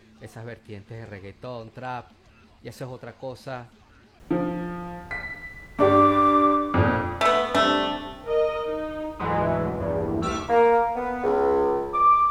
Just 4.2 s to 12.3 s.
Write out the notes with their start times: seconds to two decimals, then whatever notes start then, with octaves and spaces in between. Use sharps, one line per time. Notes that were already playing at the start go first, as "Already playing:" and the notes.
4.31 F3
5.11 B6
5.79 G2 D4 G4 D6
6.74 F2 A#2
7.21 A3 B3
7.55 G3 A3 C4 D4
8.25 A#4 D#5
8.65 D#4
9.19 D2 G#2 B2 E3 F#3 G#3
9.80 A#1 E2 G2
10.22 C2 A3 E5 D6 F6
10.49 A#3
10.95 B3
11.23 C#2
11.94 D6